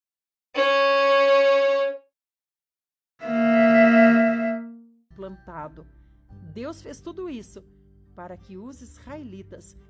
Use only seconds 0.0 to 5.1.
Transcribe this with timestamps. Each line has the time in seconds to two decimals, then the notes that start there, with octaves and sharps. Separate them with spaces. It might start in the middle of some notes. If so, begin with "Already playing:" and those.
0.55 C#4 C#5
3.25 A#3 E5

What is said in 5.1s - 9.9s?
plantado. Deus fez tudo isso para que os israelitas